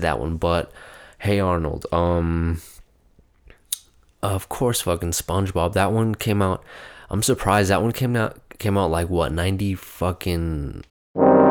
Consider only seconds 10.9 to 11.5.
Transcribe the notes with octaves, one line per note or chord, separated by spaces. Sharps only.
F#2 D#3 G3 C4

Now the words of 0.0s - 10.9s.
that one but hey arnold um of course fucking spongebob that one came out i'm surprised that one came out came out like what 90 fucking